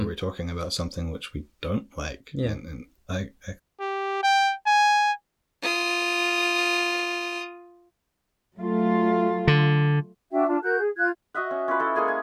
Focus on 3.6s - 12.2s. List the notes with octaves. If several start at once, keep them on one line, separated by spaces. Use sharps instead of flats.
G4
G5
G#5
F4 D#6
F#3 A3 F4
D3
D4 F#4 E5 G5
D4 F4 A5
F#4 A#4 F#6 G6
G#4
F4 F#6 G#6
F#4 D#5 E5 F#5
C#4
C#4 F4 B4
E4 A4
G#3 A#3 G#4 G#5
G#5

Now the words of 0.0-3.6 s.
we're talking about something which we don't like, Yeah. and, and I I